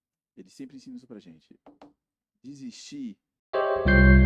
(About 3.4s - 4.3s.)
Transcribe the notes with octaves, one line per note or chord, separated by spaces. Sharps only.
G4 G#4 C5 C#5 D#5 E5
C2 G3 F4 C#5 G6 C7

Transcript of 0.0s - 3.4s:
Ele sempre ensina isso pra gente. Desistir